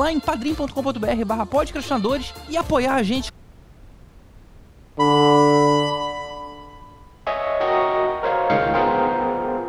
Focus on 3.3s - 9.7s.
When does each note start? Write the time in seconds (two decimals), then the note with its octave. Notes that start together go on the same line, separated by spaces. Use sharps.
4.99 D3 B5
7.27 C#5 D#5 E5 G#5 C#6
7.60 F#4 A#4 D#5 G5 C#6
8.23 A#4 C5 C#5 F5
8.50 C#2 D#3 G#3 F5 G6 C#7
8.74 B3 F4 G#4 A#4 C5 G5